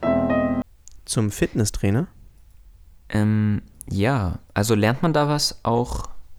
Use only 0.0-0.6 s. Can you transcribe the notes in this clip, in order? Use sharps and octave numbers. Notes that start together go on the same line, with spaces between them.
E2 B2 G#3 C4 E5
D#5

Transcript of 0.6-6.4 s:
Zum Fitnesstrainer? Ähm, ja, also lernt man da was auch